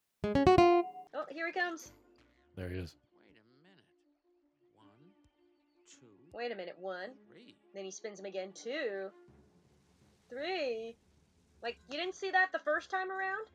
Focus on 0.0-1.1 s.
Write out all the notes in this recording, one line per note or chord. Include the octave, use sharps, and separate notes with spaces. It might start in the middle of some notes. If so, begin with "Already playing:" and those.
G#3
C#4
F#4
F4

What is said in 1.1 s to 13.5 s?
Oh, here he comes. There he is. Wait a minute. One, two, Wait a minute. One. three. Then he spins him again. Two. Three. Like you didn't see that the first time around?